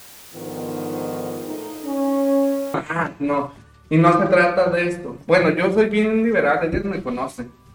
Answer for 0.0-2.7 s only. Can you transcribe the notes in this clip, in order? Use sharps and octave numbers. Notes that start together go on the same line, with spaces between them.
G#2 D3 D#3 F3 B3
A2 D#4
C#4